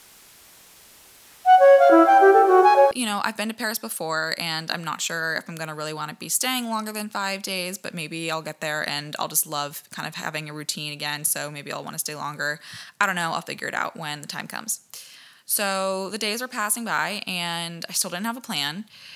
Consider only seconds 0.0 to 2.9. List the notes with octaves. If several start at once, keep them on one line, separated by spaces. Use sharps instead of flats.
F#5
C#5
F5
E4
G5
G4
A4
F#4
G#5
C#5